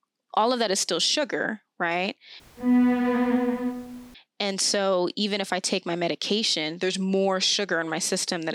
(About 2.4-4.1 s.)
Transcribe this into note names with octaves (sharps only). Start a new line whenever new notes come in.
B3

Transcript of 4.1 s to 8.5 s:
And so even if I take my medication, there's more sugar in my system that